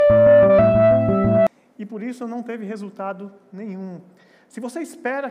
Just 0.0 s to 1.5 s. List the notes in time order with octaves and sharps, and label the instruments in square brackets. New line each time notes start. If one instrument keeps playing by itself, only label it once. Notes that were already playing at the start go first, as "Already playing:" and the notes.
Already playing: [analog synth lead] D5
[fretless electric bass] A2
C4
G3
[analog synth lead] D5
[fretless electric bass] A2 [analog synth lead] E5
[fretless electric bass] A2
C4
G3
A2